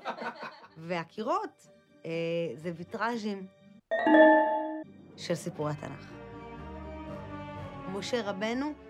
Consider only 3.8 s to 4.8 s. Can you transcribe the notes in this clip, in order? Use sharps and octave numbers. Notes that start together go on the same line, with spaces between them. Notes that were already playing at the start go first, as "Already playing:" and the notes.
E5
F5
D#4
D#5
D#4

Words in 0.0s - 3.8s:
והקירות אה, זה ויטראז'ים